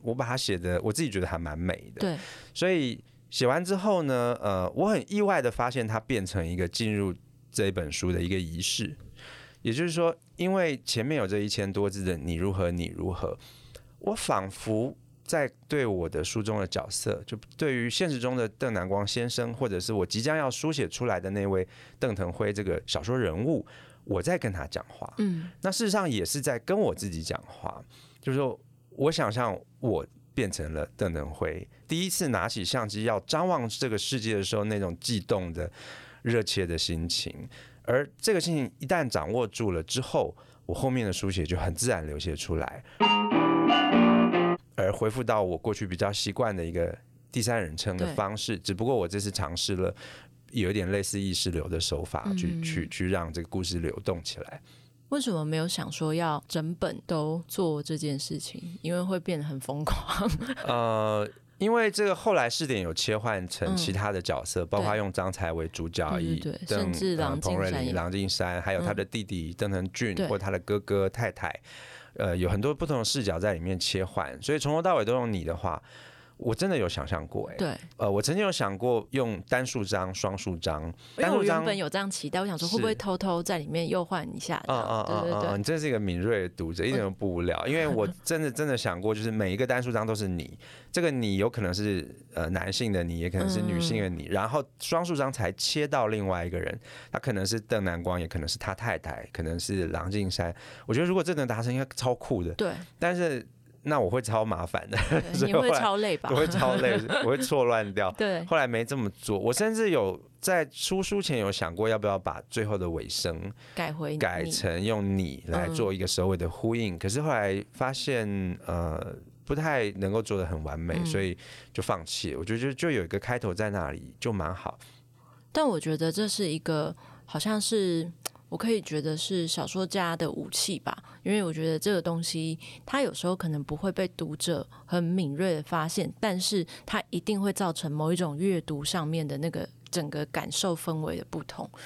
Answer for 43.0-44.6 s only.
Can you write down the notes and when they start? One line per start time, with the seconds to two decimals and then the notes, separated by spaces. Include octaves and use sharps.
43.01 G#3 A#5
43.32 B2 D3 E3 G3 D4
43.66 C2 D4 F5 F#5
43.91 F3 G3 A#3 D4 F4
44.32 B2 F3 F4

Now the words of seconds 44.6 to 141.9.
而回复到我过去比较习惯的一个第三人称的方式。只不过我这次尝试了有一点类似意识流的手法，去、嗯、去去让这个故事流动起来。为什么没有想说要整本都做这件事情？因为会变得很疯狂。呃。因为这个后来试点有切换成其他的角色，嗯、包括用张才为主角，以邓甚至郎静山、郎静山，还有他的弟弟邓腾俊，嗯、或他的哥哥太太，呃，有很多不同的视角在里面切换。所以从头到尾都用你的话，我真的有想象过，哎，对，呃，我曾经有想过用单数张、双数张，因为我原本有这样期待，我想说会不会偷偷在里面又换一下？嗯嗯嗯嗯嗯，你真是一个敏锐的读者，一点都不无聊。因为我真的真的想过，就是每一个单数张都是你，这个你有可能是呃男性的你，也可能是女性的你，然后双数张才切到另外一个人，他可能是邓南光，也可能是他太太，可能是郎静山。我觉得如果这能达成，应该超酷的。对，但是。那我会超麻烦的，你会超累吧？我会超累， 我会错乱掉。对，后来没这么做。我甚至有在出书前有想过，要不要把最后的尾声改回改成用你来做一个首尾的呼应。嗯、可是后来发现，呃，不太能够做的很完美，嗯、所以就放弃了。我觉得就就有一个开头在那里就蛮好。但我觉得这是一个，好像是。我可以觉得是小说家的武器吧，因为我觉得这个东西，它有时候可能不会被读者很敏锐的发现，但是它一定会造成某一种阅读上面的那个。整个感受氛围的不同，